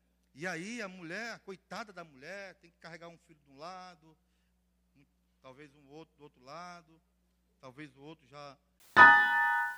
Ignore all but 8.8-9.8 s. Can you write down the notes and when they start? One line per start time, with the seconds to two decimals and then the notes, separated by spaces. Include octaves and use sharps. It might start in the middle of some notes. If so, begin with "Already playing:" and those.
8.97 G#5 A#5 B5 D#6 F#6 A6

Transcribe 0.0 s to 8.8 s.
E aí a mulher, a coitada da mulher, tem que carregar um filho de um lado, talvez um outro do outro lado, talvez o outro já,